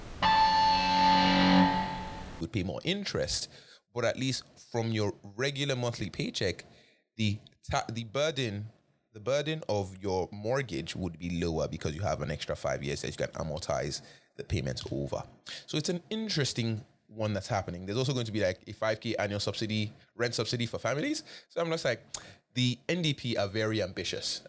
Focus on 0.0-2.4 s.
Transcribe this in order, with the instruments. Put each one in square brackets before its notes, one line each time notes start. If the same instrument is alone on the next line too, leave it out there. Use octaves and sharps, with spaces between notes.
[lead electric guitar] F#2 A5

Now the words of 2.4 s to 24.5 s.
would pay more interest, but at least from your regular monthly paycheck, the, ta- the burden the burden of your mortgage would be lower because you have an extra five years that you can amortize the payments over. So it's an interesting one that's happening. There's also going to be like a 5k annual subsidy, rent subsidy for families. So I'm just like, the NDP are very ambitious.